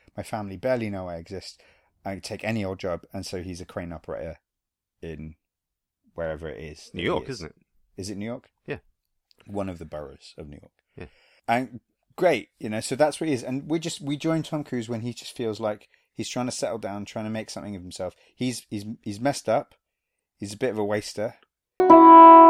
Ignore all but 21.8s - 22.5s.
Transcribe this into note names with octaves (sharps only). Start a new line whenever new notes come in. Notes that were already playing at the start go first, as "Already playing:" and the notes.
Already playing: F#4
E4